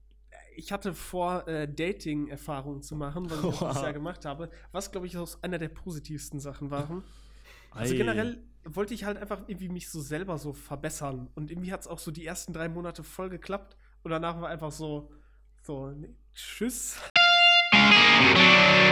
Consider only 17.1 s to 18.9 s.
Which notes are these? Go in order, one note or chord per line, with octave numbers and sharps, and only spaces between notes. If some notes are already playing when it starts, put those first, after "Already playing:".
F5
G#3 F5
A#3 G#4
F#2 C3
F#3 D4